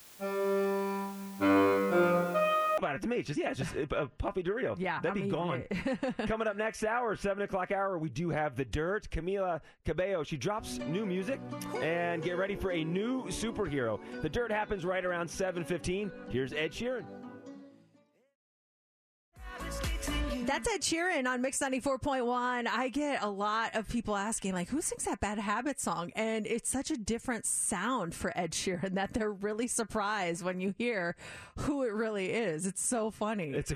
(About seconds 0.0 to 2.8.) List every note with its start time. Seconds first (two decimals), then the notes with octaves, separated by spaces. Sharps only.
0.21 G3
1.39 G2
1.91 F3
2.33 D#5